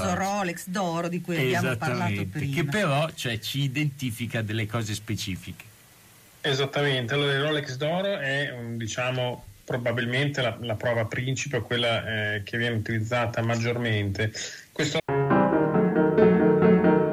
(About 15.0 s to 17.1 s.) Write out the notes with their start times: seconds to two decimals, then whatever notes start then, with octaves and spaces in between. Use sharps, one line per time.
15.08 C#3
15.30 E3 G3 C4
15.53 D#3
15.74 F#3 A3
15.96 D#3
16.18 F#3 A3
16.40 D#3
16.62 F#3 A3
16.84 D#3